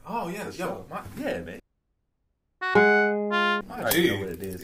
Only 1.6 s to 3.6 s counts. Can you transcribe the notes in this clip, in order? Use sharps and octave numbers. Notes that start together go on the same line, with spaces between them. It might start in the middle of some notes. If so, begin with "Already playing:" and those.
F#4
G#3 F#5
F4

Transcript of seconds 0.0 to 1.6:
oh yes, yo, my, yeah, man.